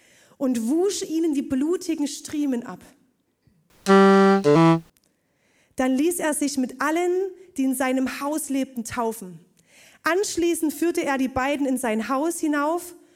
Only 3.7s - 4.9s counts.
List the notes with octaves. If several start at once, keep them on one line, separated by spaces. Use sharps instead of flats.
G3
D3
E3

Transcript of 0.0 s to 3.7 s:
und wusch ihnen die blutigen Striemen ab.